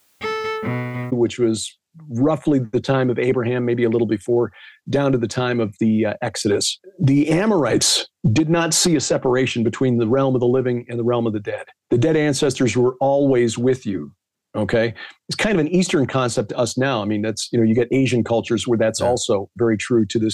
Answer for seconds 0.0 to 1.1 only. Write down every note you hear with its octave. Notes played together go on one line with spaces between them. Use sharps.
A4
B2